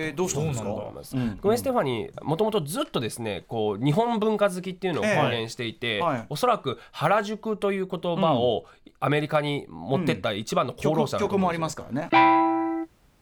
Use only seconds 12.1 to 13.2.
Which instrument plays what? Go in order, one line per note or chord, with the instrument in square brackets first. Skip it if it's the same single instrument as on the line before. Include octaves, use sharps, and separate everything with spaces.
[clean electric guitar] E4 G5 B5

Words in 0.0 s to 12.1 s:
えー、どうしたんですか？思います。グエン・ステファニーもともとずっとですねこう日本文化好きっていうのを公言していて、ええはい。おそらく原宿という言葉をアメリカに持ってった一番の功労者だと曲もありますからね。